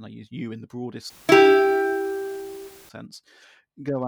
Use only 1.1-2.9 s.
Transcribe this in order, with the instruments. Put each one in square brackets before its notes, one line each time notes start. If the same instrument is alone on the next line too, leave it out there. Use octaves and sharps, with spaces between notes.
[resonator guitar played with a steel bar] E4 G4